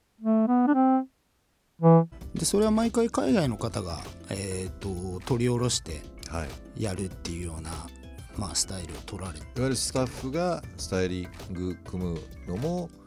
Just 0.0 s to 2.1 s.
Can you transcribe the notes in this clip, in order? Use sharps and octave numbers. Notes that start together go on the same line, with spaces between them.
A3
B3
D4
C4
E3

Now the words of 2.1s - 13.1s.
でそれは毎回海外の方が、えー、と取り下ろしてやるっていうような、まあ、スタイルを取られて。ゆるスタッフがスタイリング組むのも